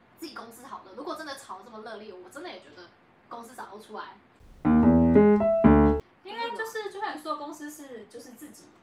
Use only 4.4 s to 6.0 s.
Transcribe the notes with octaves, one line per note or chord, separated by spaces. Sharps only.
D#2
E2
G#3
E5
D2